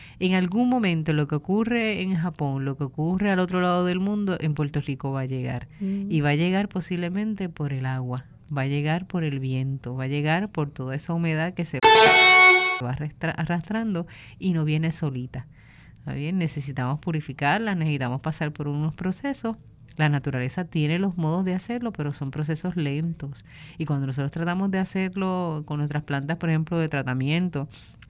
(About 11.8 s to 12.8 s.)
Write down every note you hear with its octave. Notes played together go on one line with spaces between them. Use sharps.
A4
A3
F#4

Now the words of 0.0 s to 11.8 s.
en algún momento lo que ocurre en Japón, lo que ocurre al otro lado del mundo, en Puerto Rico va a llegar. Mm. Y va a llegar posiblemente por el agua, va a llegar por el viento, va a llegar por toda esa humedad que se